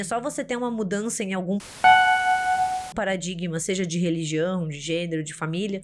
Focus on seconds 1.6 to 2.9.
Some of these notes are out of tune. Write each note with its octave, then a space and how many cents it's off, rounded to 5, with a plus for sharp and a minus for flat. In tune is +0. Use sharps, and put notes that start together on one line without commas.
F#5 +0 A5 -30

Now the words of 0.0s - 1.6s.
é só você ter uma mudança em algum